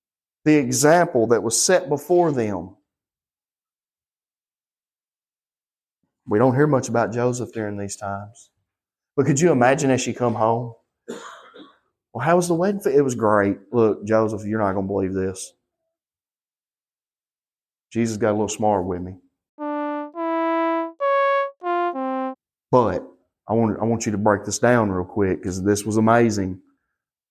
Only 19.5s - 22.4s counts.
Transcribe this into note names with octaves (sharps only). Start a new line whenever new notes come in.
D4
E4
C#5
F4
C4